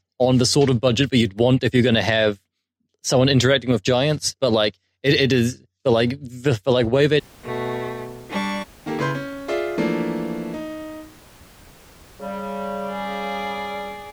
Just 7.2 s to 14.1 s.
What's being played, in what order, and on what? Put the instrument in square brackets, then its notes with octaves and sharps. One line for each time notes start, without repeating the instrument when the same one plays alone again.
[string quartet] B2 A3
G3 D4 C#6
[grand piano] D#3 A#3 G4 A4
C#3 E4 B4 C6 G6
C#4
F4 G#4 D5 E5
E3 F3 A3 A#3 D4
D#4
[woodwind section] C#3 G3
[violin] G#4 D5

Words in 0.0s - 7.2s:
on the sort of budget that you'd want if you're going to have someone interacting with giants. But like, it, it is, but like, the, the like way they